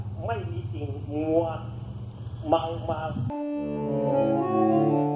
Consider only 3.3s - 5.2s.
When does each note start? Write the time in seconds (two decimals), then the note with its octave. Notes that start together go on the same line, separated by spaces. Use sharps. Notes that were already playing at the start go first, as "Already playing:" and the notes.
Already playing: D4
3.51 D2
3.81 C#3
4.03 D4
4.10 A2 C#4
4.33 F4
4.39 A2 F#4
4.69 D3 F4
4.89 D4